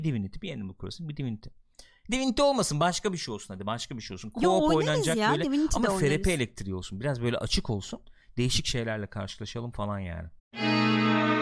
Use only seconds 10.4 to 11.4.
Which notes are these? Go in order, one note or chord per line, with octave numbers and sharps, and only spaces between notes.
B2 A3 D#4 G#4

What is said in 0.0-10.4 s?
bir Divinity. Bir Animal Crossing bir Divinity. Divinity olmasın başka bir şey olsun hadi başka bir şey olsun. Yo, Co-op oynarız oynanacak ya, böyle Divinity'de ama oynarız. FRP elektriği olsun. Biraz böyle açık olsun. Değişik şeylerle karşılaşalım falan yani.